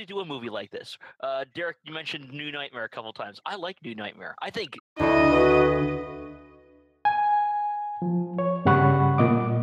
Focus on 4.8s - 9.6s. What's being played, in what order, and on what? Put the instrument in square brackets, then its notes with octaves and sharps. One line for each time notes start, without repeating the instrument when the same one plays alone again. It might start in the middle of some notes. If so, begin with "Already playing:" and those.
[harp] D2 A4 [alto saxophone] D4 [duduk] E4 [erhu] D#5
[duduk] F#4 [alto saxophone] B4
[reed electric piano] G#5
F3
C#5
G2 C#3 G3 F#5 B5 C#6
A#2 D#5 D6